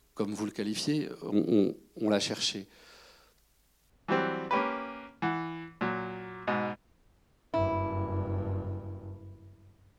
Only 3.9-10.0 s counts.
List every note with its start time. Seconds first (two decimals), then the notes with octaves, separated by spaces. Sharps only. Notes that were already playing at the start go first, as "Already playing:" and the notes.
4.08 E3 F#3 G3 C4
4.51 A#3 C#4 G4 B4
5.22 E3 F#5
5.81 A#2 F#3
6.47 G#2 B2
7.54 F#1 G2 E4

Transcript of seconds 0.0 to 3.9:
comme vous le qualifiez, on, l'a cherché.